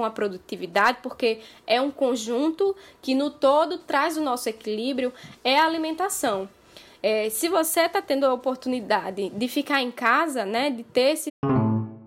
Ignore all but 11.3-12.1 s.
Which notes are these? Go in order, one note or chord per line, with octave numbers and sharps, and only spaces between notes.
C#3
C3
A2